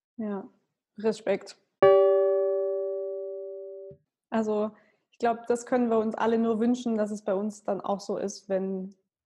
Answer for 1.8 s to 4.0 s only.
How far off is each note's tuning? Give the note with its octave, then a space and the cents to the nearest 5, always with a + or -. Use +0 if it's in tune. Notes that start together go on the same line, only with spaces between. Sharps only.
G4 +0 D5 -40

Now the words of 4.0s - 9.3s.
Also ich glaube, das können wir uns alle nur wünschen, dass es bei uns dann auch so ist, wenn